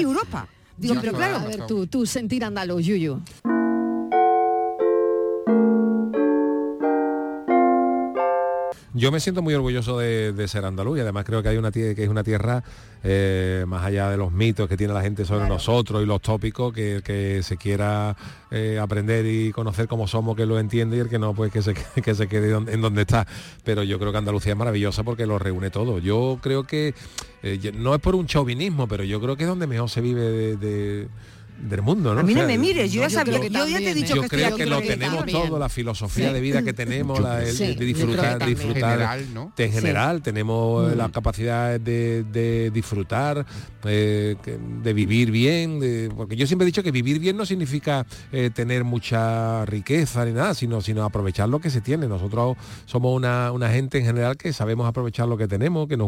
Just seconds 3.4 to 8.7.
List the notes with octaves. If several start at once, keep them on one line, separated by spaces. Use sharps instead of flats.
A#3 C#4 E4
F4 A4 D5 F#5
F4 A4 C5
A3 C#4 F#4 A#4
D4 F#4 A4 C#5
D4 F#4 A#4 D#5 G5
C4 F4 A#4 D5 F5
G4 C5 F5 A5